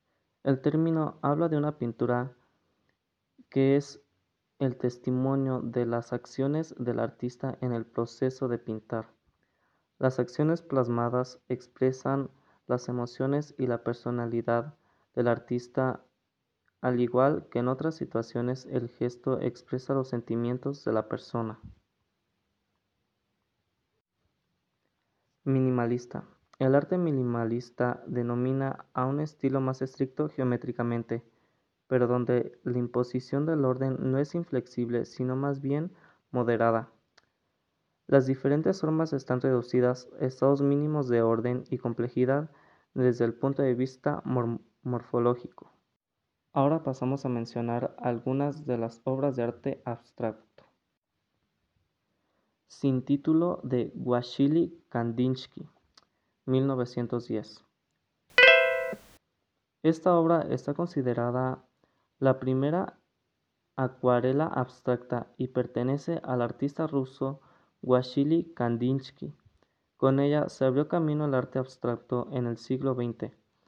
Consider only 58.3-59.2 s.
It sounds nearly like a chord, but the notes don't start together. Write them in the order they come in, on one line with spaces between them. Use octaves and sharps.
B4 C5 E5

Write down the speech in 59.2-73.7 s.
Esta obra está considerada la primera acuarela abstracta y pertenece al artista ruso Wassily Kandinsky. Con ella se abrió camino al arte abstracto en el siglo XX.